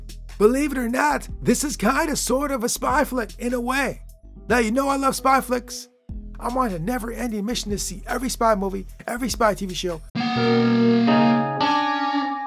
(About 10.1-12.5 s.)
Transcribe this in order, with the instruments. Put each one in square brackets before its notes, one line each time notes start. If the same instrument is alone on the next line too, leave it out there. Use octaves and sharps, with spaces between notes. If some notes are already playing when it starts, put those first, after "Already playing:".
[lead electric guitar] A#3 F#5
[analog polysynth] B2 A#4
[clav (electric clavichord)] C#3 D#4 [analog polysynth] G#5
[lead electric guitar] C#4 [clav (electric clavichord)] D4 [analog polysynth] G#5 D6 A#6